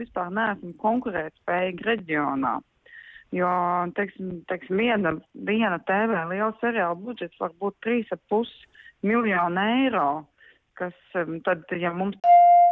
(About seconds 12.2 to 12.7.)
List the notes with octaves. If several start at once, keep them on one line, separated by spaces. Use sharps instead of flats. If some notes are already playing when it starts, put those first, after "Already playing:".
F5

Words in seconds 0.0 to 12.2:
vispār neesam konkurētspējīgi reģionā. Jo, teiksim, teiksim viena, viena TV liela seriāla budžets var būt 3,5 miljonu eiro, kas um, tad, ja mums